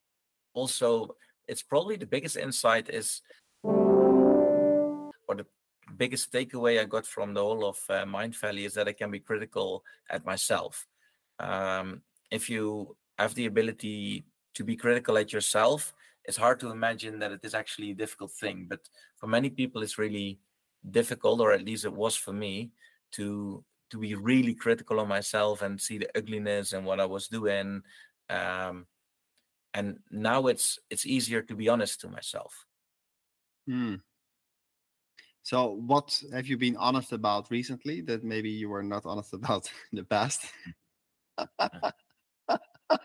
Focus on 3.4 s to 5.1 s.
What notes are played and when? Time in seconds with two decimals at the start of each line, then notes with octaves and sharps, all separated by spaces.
3.65 D2 C3 G3 A3
3.95 C4
4.25 D4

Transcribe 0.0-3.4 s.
also, it's probably the biggest insight is,